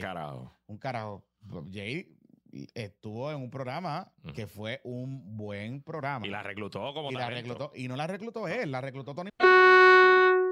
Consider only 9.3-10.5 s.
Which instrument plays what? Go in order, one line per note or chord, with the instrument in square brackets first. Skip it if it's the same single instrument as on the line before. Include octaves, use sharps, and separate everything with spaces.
[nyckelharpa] F#4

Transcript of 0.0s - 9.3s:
carajo. Un carajo. Jay estuvo en un programa que fue un buen programa. Y la reclutó como y la reclutó Y no la reclutó él, la reclutó Tony